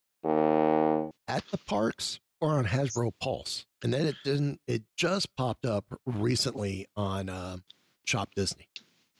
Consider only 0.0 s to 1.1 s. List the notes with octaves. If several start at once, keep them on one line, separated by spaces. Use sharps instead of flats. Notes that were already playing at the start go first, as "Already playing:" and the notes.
D#2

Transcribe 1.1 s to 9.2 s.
at the parks or on Hasbro Pulse, and then it didn't. It just popped up recently on um, Shop Disney,